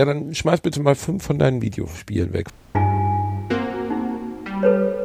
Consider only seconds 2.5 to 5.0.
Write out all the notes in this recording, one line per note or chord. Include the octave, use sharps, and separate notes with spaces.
G2 D#4 F4 G#5
A#3 C4 F#4
D#4
G3
A4 B4 C#5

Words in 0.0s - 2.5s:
dann schmeiß bitte mal fünf von deinen Videospielen weg.